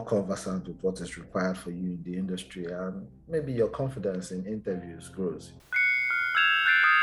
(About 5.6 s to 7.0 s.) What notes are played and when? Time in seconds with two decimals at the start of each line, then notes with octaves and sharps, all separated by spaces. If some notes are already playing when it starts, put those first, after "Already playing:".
5.73 F#6 C7 C#7
6.10 F6
6.35 E6 F6 G6 G#6 E7 F7
6.66 F#6 G6 A6 C7 D7
6.83 D#6 F6